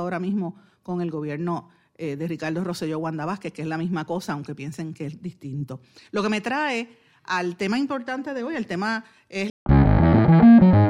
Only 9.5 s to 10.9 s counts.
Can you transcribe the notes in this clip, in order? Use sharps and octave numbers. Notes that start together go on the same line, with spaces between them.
C#2
G#1
E2
A2
E3
A#3
F#3
G#2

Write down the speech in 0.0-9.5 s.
ahora mismo con el gobierno eh, de Ricardo Rosselló Wanda Vázquez, que es la misma cosa, aunque piensen que es distinto. Lo que me trae al tema importante de hoy. El tema es